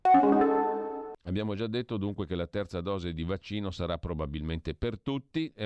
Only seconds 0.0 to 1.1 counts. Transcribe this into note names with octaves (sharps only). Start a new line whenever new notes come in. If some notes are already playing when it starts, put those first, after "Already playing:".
F#4
C#4
G#3
D#4
A4